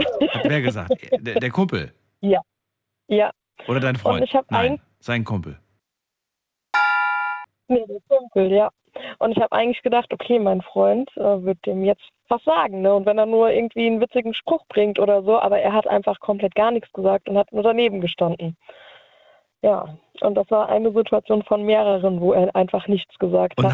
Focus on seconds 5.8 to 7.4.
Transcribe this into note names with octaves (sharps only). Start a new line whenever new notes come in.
G#5 B5 F6 A6 D7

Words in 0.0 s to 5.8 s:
Hat wer gesagt? Der, der Kumpel Ja. Ja. oder dein Freund? Und Nein, sein Kumpel.